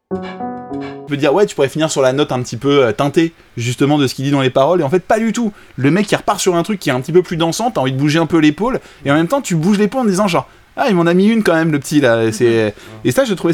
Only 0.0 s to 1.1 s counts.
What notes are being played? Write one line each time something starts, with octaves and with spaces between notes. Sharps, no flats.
F#3
B3
C#3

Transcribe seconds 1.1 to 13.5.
peux dire, ouais, tu pourrais finir sur la note un petit peu euh, teintée, justement, de ce qu'il dit dans les paroles. Et en fait, pas du tout. Le mec qui repart sur un truc qui est un petit peu plus dansant, t'as envie de bouger un peu l'épaule. Et en même temps, tu bouges l'épaule en disant, genre, ah, il m'en a mis une quand même, le petit là. Et C'est... Et ça, j'ai trouvé